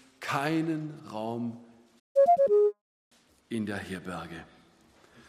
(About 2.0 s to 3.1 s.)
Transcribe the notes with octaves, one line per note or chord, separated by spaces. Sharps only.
C#5
F5
C#5
G#4